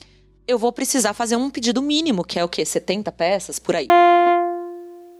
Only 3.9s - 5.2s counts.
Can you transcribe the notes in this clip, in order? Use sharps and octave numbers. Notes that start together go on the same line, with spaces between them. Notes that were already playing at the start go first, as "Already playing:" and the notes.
Already playing: F4